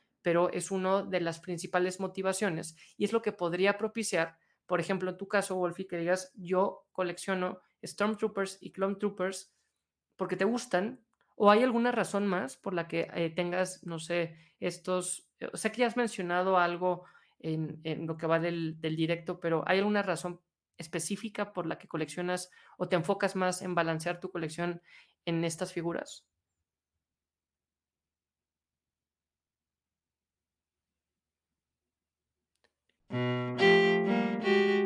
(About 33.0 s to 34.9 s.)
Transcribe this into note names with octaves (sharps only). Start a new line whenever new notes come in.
B2
F3 A3 G4
G3 A#3
G#3 F#4 G4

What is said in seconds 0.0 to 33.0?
pero es una de las principales motivaciones y es lo que podría propiciar, por ejemplo, en tu caso, Wolfie, que digas, yo colecciono Stormtroopers y Clone Troopers porque te gustan, o hay alguna razón más por la que eh, tengas, no sé, estos, o sea que ya has mencionado algo en, lo que va del directo, pero ¿hay alguna razón específica por la que coleccionas o te enfocas más en balancear tu colección en estas figuras?